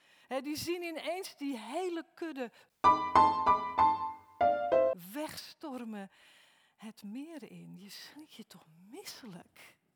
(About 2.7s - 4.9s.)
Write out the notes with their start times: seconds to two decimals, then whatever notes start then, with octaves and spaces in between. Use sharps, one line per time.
2.84 B5 D6
3.15 A5 C6
3.46 B5 D6
3.78 A5 C6
4.41 D5 F5
4.72 C5 E5